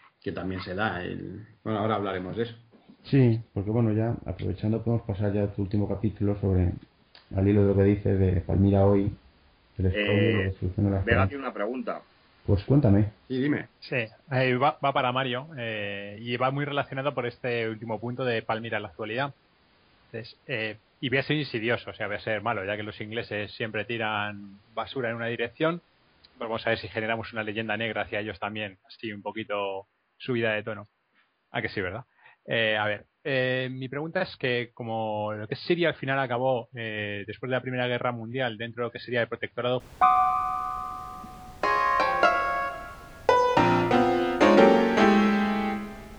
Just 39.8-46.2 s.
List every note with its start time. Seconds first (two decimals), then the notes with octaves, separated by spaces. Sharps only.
40.01 F#5 C6 D6 D#6
41.63 F4 G#4 C#5 D#5
42.00 F3 C#5 G5
42.23 E5 F5
43.29 B4
43.57 A#1 F3 C4 D4 A#5
43.91 B3 C4 F4
44.41 G#3 D4 D#4 F4 C5 C#5
44.57 F#3 A#3 C#4 G4 A4
44.97 G#3 A3 E4 G4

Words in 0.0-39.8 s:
también se da. El, bueno, ahora hablaremos de eso. Sí, porque bueno, ya aprovechando podemos pasar ya a tu último capítulo sobre, al hilo de lo que dice de Palmira hoy, el eh, Vega tiene una pregunta. Pues cuéntame. Sí, dime. Sí, va, va, para Mario eh, y va muy relacionado por este último punto de Palmira en la actualidad. Entonces, eh, y voy a ser insidioso, o sea, voy a ser malo, ya que los ingleses siempre tiran basura en una dirección, pues vamos a ver si generamos una leyenda negra hacia ellos también, así un poquito subida de tono. Ah, que sí, ¿verdad? Eh, a ver, eh, mi pregunta es que como lo que es Siria al final acabó eh, después de la Primera Guerra Mundial dentro de lo que sería el protectorado